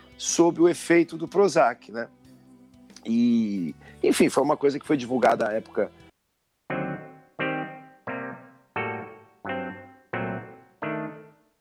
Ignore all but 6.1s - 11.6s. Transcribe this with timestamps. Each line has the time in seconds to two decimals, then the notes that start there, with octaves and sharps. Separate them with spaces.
6.70 D#2 D3 F#3 C4
7.39 D#3 G3 C4 G4
8.07 C3 G3 A#3
8.76 A2 G3 A#3 F#4 A4
9.45 G2 F#3 C4
10.13 C2 A#2 F#3 A3 C4
10.82 D#3 A3 D4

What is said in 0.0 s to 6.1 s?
sob o efeito do Prozac, né? E, enfim, foi uma coisa que foi divulgada à época